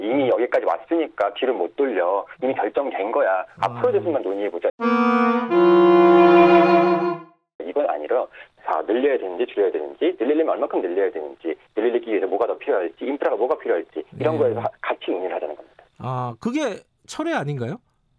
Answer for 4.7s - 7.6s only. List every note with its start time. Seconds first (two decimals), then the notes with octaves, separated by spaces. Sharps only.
4.81 A#3 B3
5.51 E3 F#3 F4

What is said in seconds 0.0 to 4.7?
이미 여기까지 왔으니까 뒤를 못 돌려. 이미 결정된 거야. 앞으로 대해서만 논의해보자.